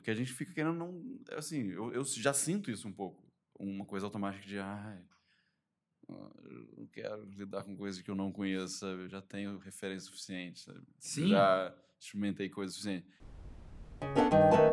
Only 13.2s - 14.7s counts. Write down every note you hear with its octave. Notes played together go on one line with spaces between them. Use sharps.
C#3
B3 C#4 D4 A4 D#5 F#5
G2 D#3
D#3 A3 C#4 B4 A5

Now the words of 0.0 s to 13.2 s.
Porque a gente fica querendo não. Assim, eu, eu já sinto isso um pouco. Uma coisa automática de, ai. eu não quero lidar com coisas que eu não conheço, sabe? Eu já tenho referência suficiente, sabe? Sim. Já experimentei coisas suficientes.